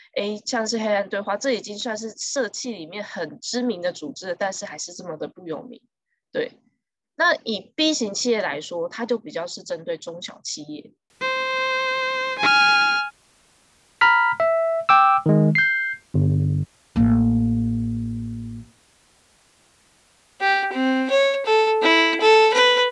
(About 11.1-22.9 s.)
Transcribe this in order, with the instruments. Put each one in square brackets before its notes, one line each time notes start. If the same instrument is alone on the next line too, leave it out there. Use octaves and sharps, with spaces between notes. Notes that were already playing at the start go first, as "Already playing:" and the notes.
[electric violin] C5
G#5 F6
[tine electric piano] A#5 B5 F6 B6
E5
G5 D6 E6
D#3 G#3
G6 C7
G1
[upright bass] A1 A#3
[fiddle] G4
C4
C#5
A4
E4
A4
B4